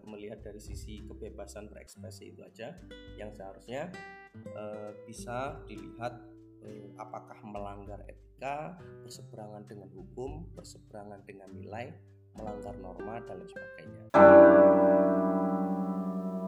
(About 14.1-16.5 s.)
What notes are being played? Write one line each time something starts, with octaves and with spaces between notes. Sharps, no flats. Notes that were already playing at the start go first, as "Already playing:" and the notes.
F#2 G3 D4 E4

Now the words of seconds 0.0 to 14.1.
melihat dari sisi kebebasan berekspresi itu aja. Yang seharusnya uh, bisa dilihat apakah melanggar etika berseberangan dengan hukum berseberangan dengan nilai melanggar norma dan lain sebagainya.